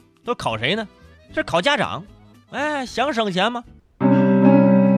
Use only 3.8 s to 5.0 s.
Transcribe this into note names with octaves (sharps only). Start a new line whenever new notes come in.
C3 G3 C#4
C3 G3 C#4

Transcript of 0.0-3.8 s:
都考谁呢？是考家长。哎，想省钱吗？